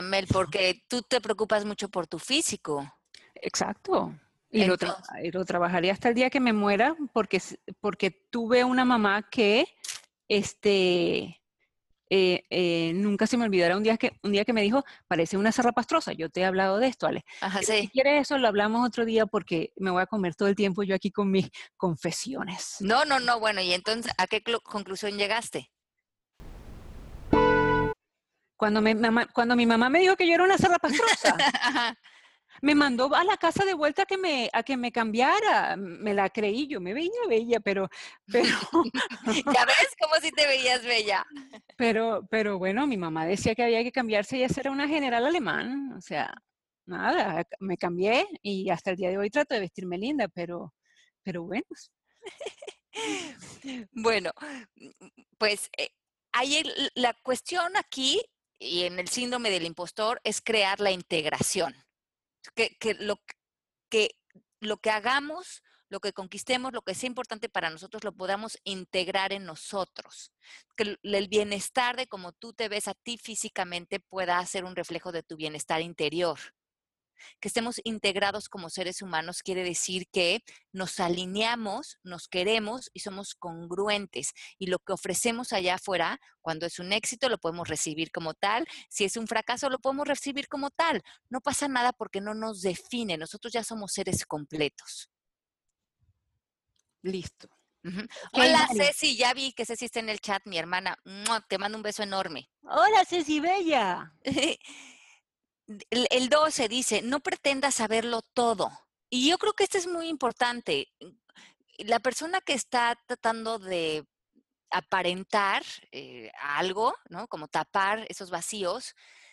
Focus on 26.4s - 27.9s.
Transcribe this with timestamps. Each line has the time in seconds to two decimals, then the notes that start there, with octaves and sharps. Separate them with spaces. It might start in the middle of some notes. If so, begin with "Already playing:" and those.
27.33 F1 A3 D4 A4 B4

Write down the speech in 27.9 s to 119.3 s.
Cuando, me, cuando mi mamá me dijo que yo era una zarrapastrosa. me mandó a la casa de vuelta a que me, a que me cambiara. Me la creí, yo me veía bella, pero... pero ya ves cómo si te veías bella. Pero, pero bueno, mi mamá decía que había que cambiarse y hacer una general alemán. O sea, nada, me cambié y hasta el día de hoy trato de vestirme linda, pero, pero bueno. bueno, pues eh, hay la cuestión aquí y en el síndrome del impostor es crear la integración que, lo, que lo que hagamos, lo que conquistemos, lo que sea importante para nosotros, lo podamos integrar en nosotros. Que el bienestar de cómo tú te ves a ti físicamente pueda ser un reflejo de tu bienestar interior que estemos integrados como seres humanos quiere decir que nos alineamos, nos queremos y somos congruentes. Y lo que ofrecemos allá afuera, cuando es un éxito, lo podemos recibir como tal. Si es un fracaso, lo podemos recibir como tal. No pasa nada porque no nos define. Nosotros ya somos seres completos. Listo. Hola Ceci, ya vi que Ceci está en el chat, mi hermana. Te mando un beso enorme. Hola Ceci Bella. el, 12 dice, no pretendas saberlo todo. Y yo creo que esto es muy importante. La persona que está tratando de aparentar eh, algo, ¿no? Como tapar esos vacíos,